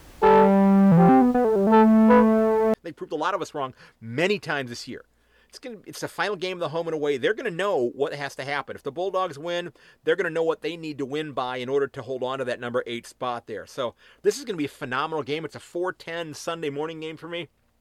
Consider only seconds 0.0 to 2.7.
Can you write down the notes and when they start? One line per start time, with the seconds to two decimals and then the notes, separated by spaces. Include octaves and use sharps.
0.22 G3 A4
0.92 E3
0.97 F3 G4
1.09 C4
1.21 B3
1.34 B3
1.45 A3
1.56 G3
1.67 A3 A4
2.09 B4